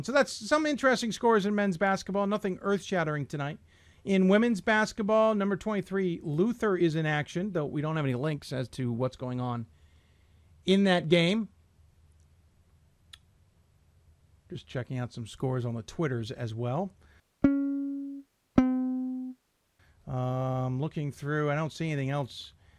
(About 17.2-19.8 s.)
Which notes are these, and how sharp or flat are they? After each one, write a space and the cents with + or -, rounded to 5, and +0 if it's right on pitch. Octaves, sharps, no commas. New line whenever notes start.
C#4 +10
C4 -35